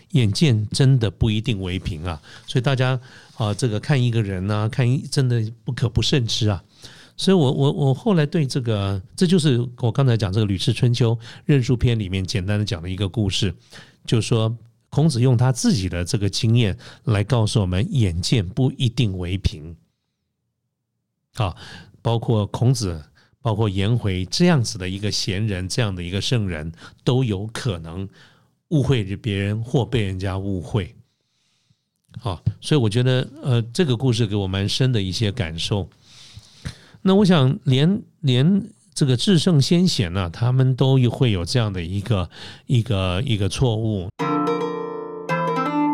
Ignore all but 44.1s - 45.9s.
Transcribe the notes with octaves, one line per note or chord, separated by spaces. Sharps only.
F2 D3 F3 A#4
A#4
A#4
E2 E3 C5
A#4
C4
D4